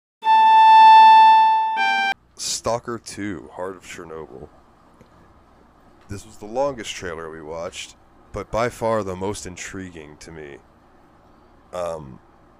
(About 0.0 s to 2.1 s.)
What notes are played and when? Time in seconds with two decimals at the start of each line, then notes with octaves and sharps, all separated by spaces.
0.24 A5
1.78 G5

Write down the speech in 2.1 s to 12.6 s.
Stalker 2, Heart of Chernobyl. This was the longest trailer we watched, but by far the most intriguing to me. Um,